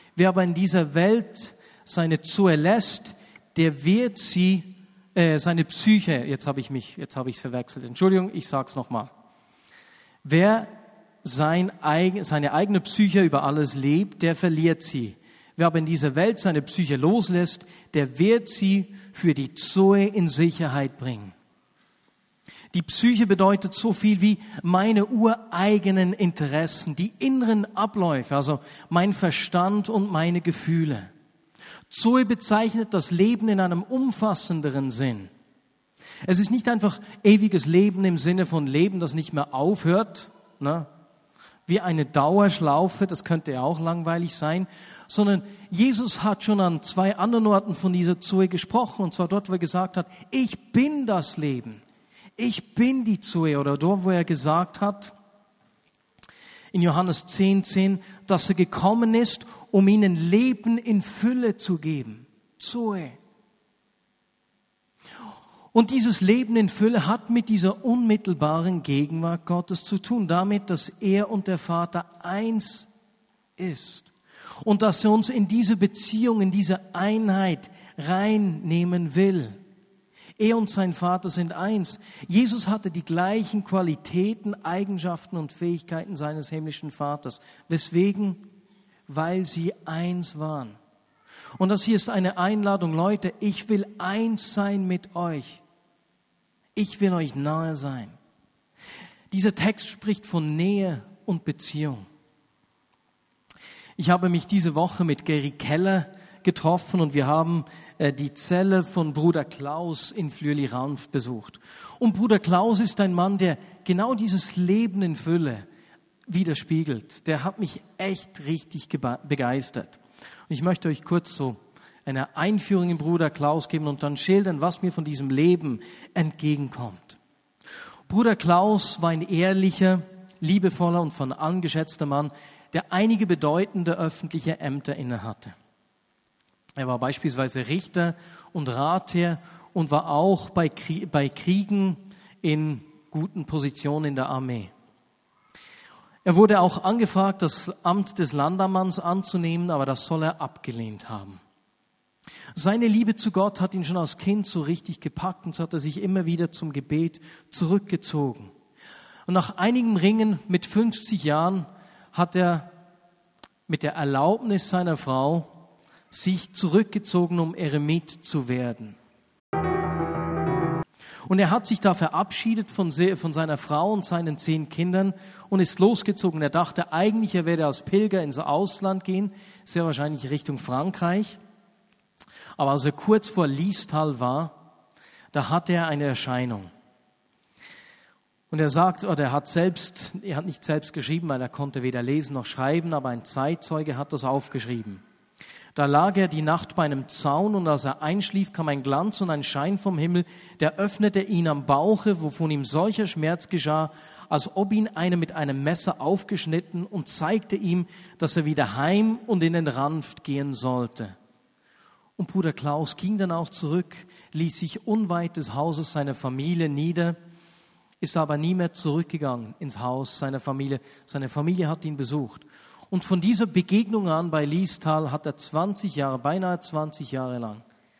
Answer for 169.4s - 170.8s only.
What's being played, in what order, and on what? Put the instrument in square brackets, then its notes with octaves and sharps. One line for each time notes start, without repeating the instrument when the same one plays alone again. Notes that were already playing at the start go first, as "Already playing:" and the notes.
[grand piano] E2 G4
F#4
E3
G4
E2
E3
E2
E3
G4
C#3 F#4
E3